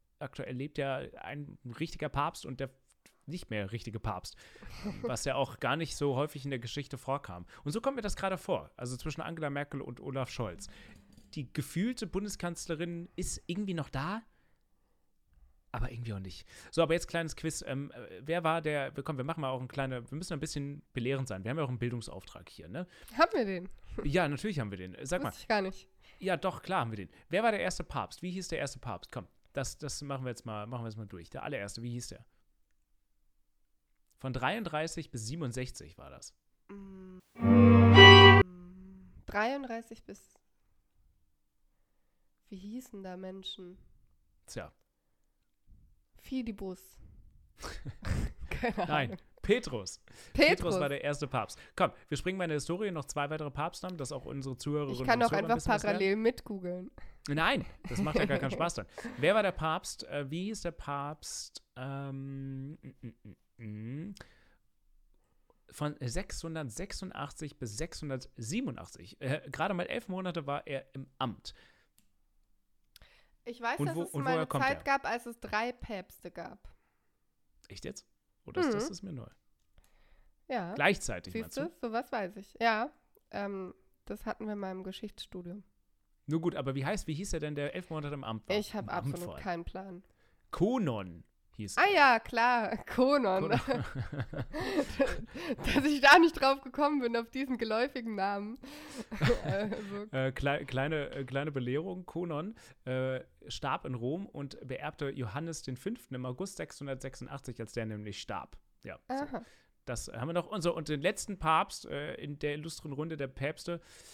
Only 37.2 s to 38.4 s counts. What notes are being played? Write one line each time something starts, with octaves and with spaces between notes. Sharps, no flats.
G2 A#3
F#4 G4 B5